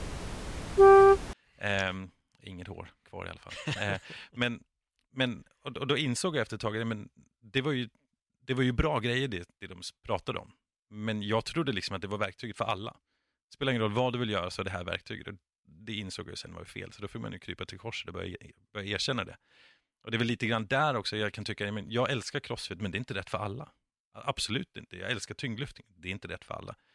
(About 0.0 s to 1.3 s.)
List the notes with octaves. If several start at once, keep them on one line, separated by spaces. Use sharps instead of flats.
G4